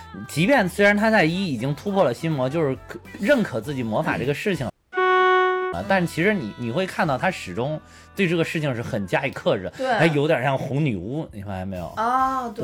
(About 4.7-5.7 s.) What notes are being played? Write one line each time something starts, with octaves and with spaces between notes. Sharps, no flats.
F#4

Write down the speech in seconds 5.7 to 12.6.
了，但其实你你会看到他始终对这个事情是很加以克制，还有点像红女巫，你发现没有？啊，对。